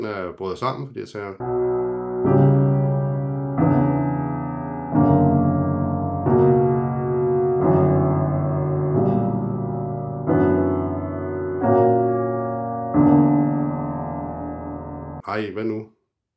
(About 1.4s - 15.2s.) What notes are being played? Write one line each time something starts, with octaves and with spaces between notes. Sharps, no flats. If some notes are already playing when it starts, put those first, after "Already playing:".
Already playing: B1 B2 F#3
C#2 C#3 G3 C#4 G4
E2 C#3 E3 B3 D4
F#1 E2 D3 A#3 C#4
C#2 B2 A#3
G1 F#2 E3
B1 A#2 G3
F#2 E3 B3 D4
A#2 A#3 C#4 F#4
E1 E2 D3 A#3 D4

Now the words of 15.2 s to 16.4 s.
ej, hvad nu?